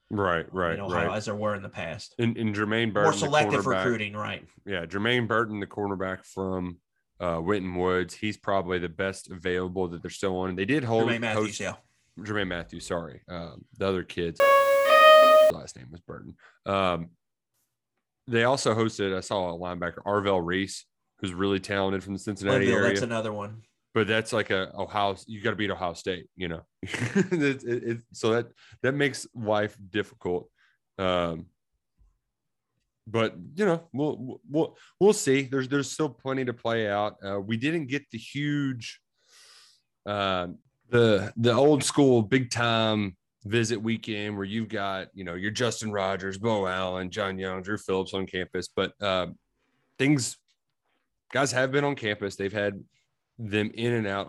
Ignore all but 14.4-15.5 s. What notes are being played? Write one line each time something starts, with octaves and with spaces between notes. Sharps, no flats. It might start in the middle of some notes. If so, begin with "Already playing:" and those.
Already playing: C#5
D#5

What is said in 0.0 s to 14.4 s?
right, right, Ohio right. as there were in the past. And, and Jermaine Burton, More selective recruiting, right? Yeah, Jermaine Burton, the cornerback from uh, Winton Woods, he's probably the best available that they're still on. They did hold Jermaine Matthews, host- yeah. Jermaine Matthews. Sorry, um, the other kid's